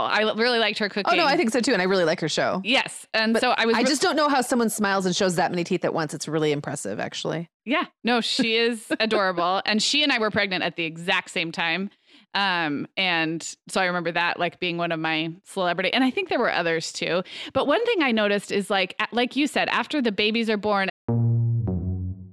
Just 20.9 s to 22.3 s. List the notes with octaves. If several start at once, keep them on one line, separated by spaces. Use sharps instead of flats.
A#2
G2
F#2
E2
F#2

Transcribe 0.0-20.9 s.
I really liked her cooking. oh no, I think so too, and I really like her show. yes, and But so I was. I re- just don't know how someone smiles and shows that many teeth at once. It's really impressive, actually. yeah, no, she is adorable, and she and I were pregnant at the exact same time. Um, and so I remember that like being one of my celebrity, and I think there were others too. But one thing I noticed is like, like you said, after the babies are born